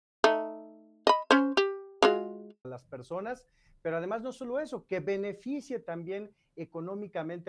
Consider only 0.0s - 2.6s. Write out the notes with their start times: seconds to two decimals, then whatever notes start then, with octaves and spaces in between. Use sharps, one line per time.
0.24 A3 D#4
1.07 D#5 B5
1.31 C#4 C5
1.57 G4
2.02 G#3 F4 F#4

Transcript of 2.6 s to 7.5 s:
las personas, pero además no solo eso, que beneficie también económicamente